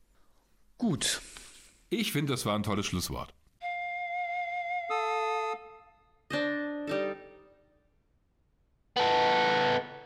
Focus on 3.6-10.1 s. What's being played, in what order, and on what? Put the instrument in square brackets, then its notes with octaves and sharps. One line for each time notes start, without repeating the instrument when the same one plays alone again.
[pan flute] F5
[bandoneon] A4 D#6 E6
[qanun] D4 C5 D#5
G3 D#4 A4
[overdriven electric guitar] B3 A4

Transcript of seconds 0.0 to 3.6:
Gut. Ich finde, das war ein tolles Schlusswort.